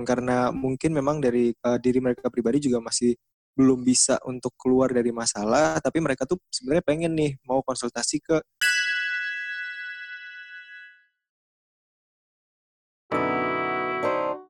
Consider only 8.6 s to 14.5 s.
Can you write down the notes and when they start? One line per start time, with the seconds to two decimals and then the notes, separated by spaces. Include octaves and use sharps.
8.61 F#6 G#6 B6 E7
13.12 F#2 B2 D3 B3 D#4 E4 F#4
14.03 D4 D#4 C5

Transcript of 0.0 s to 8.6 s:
karena mungkin memang dari eh, diri mereka pribadi juga masih belum bisa untuk keluar dari masalah, tapi mereka tuh sebenarnya pengen nih mau konsultasi ke